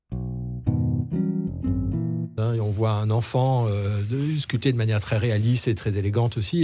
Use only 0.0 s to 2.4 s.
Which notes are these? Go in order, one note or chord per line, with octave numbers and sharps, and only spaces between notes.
B1
F2 G#2 B2 D#3
E3 F#3 G3 C#4
F1
G#1 F#2 C4 C#4
A#2 E3